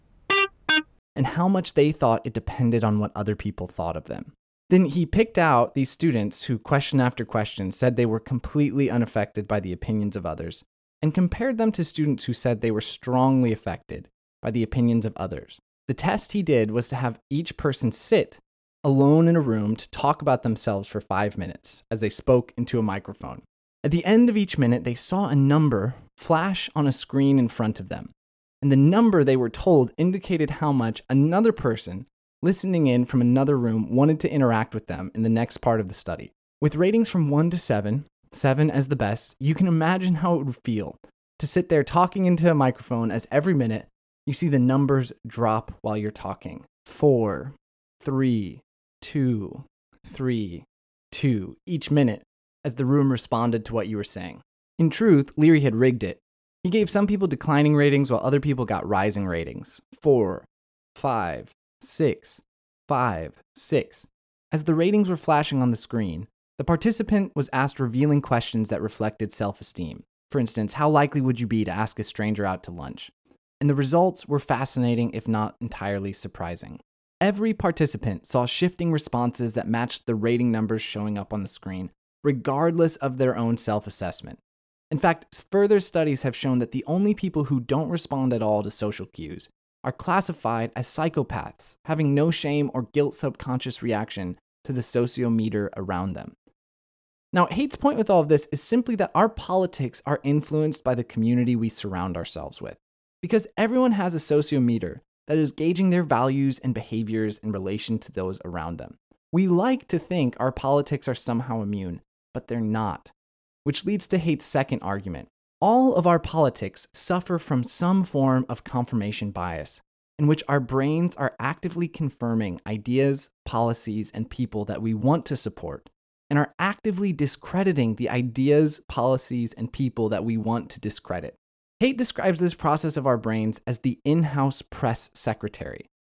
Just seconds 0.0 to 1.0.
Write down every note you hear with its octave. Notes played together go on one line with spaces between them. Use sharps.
G4
D#4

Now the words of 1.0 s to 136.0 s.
and how much they thought it depended on what other people thought of them. Then he picked out these students who, question after question, said they were completely unaffected by the opinions of others, and compared them to students who said they were strongly affected by the opinions of others. The test he did was to have each person sit alone in a room to talk about themselves for five minutes as they spoke into a microphone. At the end of each minute, they saw a number flash on a screen in front of them. And the number they were told indicated how much another person listening in from another room wanted to interact with them in the next part of the study. With ratings from 1 to 7, 7 as the best, you can imagine how it would feel to sit there talking into a microphone as every minute you see the numbers drop while you're talking. Four, three, two, three, two, each minute as the room responded to what you were saying. In truth, Leary had rigged it. He gave some people declining ratings while other people got rising ratings. Four, five, six, five, six. As the ratings were flashing on the screen, the participant was asked revealing questions that reflected self esteem. For instance, how likely would you be to ask a stranger out to lunch? And the results were fascinating, if not entirely surprising. Every participant saw shifting responses that matched the rating numbers showing up on the screen, regardless of their own self assessment. In fact, further studies have shown that the only people who don't respond at all to social cues are classified as psychopaths, having no shame or guilt subconscious reaction to the sociometer around them. Now, Haidt's point with all of this is simply that our politics are influenced by the community we surround ourselves with. Because everyone has a sociometer that is gauging their values and behaviors in relation to those around them. We like to think our politics are somehow immune, but they're not. Which leads to Haidt's second argument. All of our politics suffer from some form of confirmation bias, in which our brains are actively confirming ideas, policies, and people that we want to support, and are actively discrediting the ideas, policies, and people that we want to discredit. Haidt describes this process of our brains as the in house press secretary,